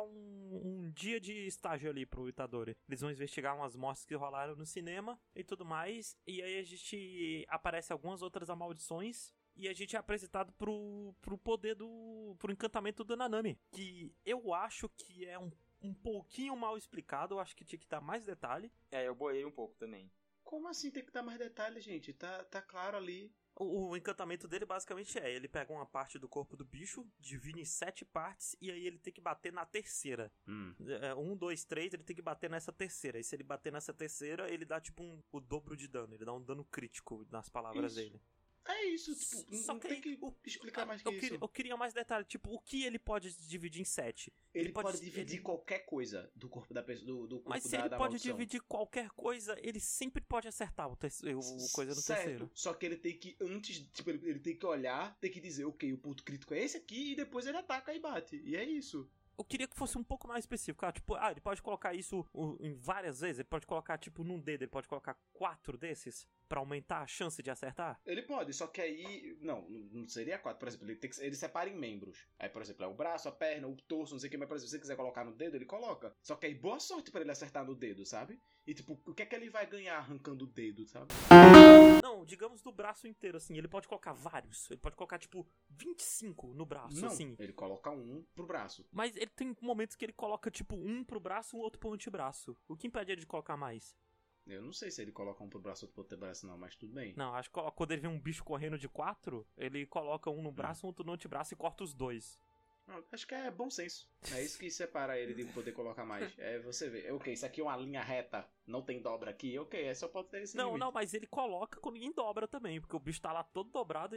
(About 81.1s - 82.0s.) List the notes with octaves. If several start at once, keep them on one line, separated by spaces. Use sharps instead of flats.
F3
F#3
D#4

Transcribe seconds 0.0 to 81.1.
um, um dia de estágio ali pro Itadori. Eles vão investigar umas mortes que rolaram no cinema e tudo mais. E aí a gente aparece algumas outras amaldições. E a gente é apresentado pro, pro poder do. pro encantamento do Nanami. Que eu acho que é um, um pouquinho mal explicado. Eu acho que tinha que dar mais detalhe. É, eu boiei um pouco também. Como assim tem que dar mais detalhes, gente? Tá, tá claro ali. O, o encantamento dele basicamente é: ele pega uma parte do corpo do bicho, divide em sete partes, e aí ele tem que bater na terceira. Hum. É, um, dois, três, ele tem que bater nessa terceira. E se ele bater nessa terceira, ele dá tipo um, o dobro de dano. Ele dá um dano crítico nas palavras Isso. dele. É isso, tipo, Só não que tem que o- explicar mais que eu, isso. queria, eu queria mais detalhe. Tipo, o que ele pode dividir em sete? Ele, ele pode, pode- dividir ele- qualquer coisa do corpo da pessoa, do, do corpo Mas se da, ele da pode maldição. dividir qualquer coisa, ele sempre pode acertar o, terceiro, o coisa no certo, terceiro. Só que ele tem que, antes, tipo, ele, ele tem que olhar, tem que dizer, ok, o ponto crítico é esse aqui, e depois ele ataca e bate. E é isso. Eu queria que fosse um pouco mais específico. Ah, tipo, ah, ele pode colocar isso em várias vezes. Ele pode colocar, tipo, num dedo. Ele pode colocar quatro desses pra aumentar a chance de acertar. Ele pode, só que aí. Não, não seria quatro. Por exemplo, ele, tem que, ele separa em membros. Aí, por exemplo, é o braço, a perna, o torso, não sei o que, mas por exemplo, se você quiser colocar no dedo, ele coloca. Só que aí, boa sorte pra ele acertar no dedo, sabe? E tipo, o que é que ele vai ganhar arrancando o dedo, sabe?